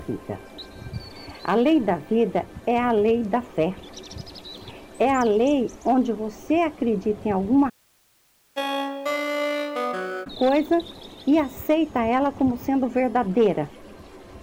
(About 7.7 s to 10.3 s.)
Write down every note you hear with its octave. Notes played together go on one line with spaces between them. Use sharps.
C#4
D4
B3
F#3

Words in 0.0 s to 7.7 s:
vida. A lei da vida é a lei da fé. É a lei onde você acredita em alguma